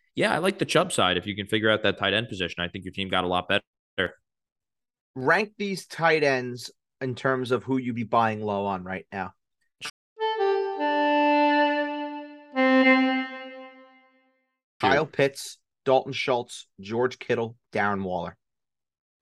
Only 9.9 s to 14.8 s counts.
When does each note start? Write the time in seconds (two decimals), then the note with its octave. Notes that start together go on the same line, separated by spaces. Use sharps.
10.19 A4
10.39 G4
10.79 D4
12.55 C4
12.84 C4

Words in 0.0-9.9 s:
yeah, I like the Chubb side. If you can figure out that tight end position, I think your team got a lot better. rank these tight ends in terms of who you'd be buying low on right now. Shoot.